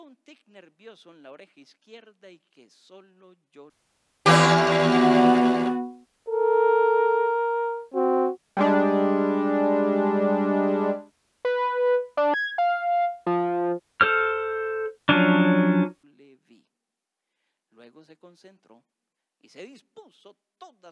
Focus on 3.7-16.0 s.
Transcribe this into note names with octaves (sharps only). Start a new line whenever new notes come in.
D#2 E3 G4
B3 F#4
A4 A#4
C4 F#4
G3 G#3 D4
B4
D4
G#6
F5
F3
A4 C5 F6
F3 F#3 C#4 D4